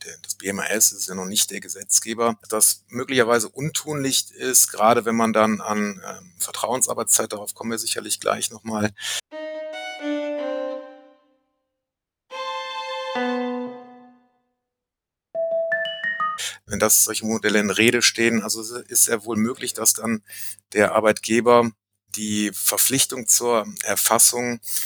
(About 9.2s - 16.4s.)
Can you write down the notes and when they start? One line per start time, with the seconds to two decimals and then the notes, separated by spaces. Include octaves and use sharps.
9.31 D#4
9.73 F#5
10.01 D4
10.37 C4
12.31 C5 A5
13.15 B3
15.35 E5
15.51 E5
15.72 A6
15.85 F#7
16.04 A#6
16.20 D#6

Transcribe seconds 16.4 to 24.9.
wenn das solche Modelle in Rede stehen. Also ist ja wohl möglich, dass dann der Arbeitgeber die Verpflichtung zur Erfassung